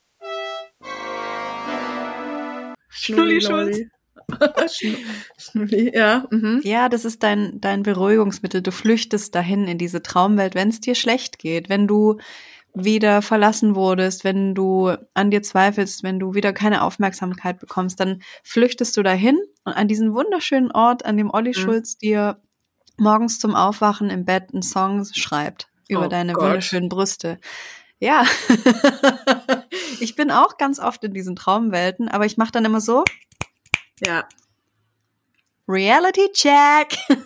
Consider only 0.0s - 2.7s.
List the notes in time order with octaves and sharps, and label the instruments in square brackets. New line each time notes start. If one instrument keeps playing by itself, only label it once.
[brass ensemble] G4 E5
[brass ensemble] G#1 A#3 [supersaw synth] C5 C#6 B6
[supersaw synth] B3 D4 E5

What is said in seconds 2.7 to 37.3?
Schnulli Schulz. Schnu- Schnulli, ja. Mhm. Ja, das ist dein, dein Beruhigungsmittel. Du flüchtest dahin in diese Traumwelt, wenn es dir schlecht geht, wenn du wieder verlassen wurdest, wenn du an dir zweifelst, wenn du wieder keine Aufmerksamkeit bekommst, dann flüchtest du dahin und an diesen wunderschönen Ort, an dem Olli Mhm. Schulz dir morgens zum Aufwachen im Bett einen Song schreibt über Oh deine Gott. wunderschönen Brüste. Ja, ich bin auch ganz oft in diesen Traumwelten, aber ich mache dann immer so Ja. Reality Check.